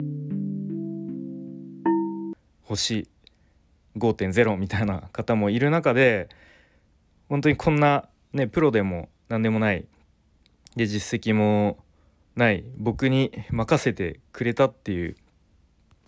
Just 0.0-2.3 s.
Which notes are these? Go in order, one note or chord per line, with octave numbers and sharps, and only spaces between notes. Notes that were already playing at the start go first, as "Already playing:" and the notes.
Already playing: D3 C4
G3
E4
C4
D3
G3 E4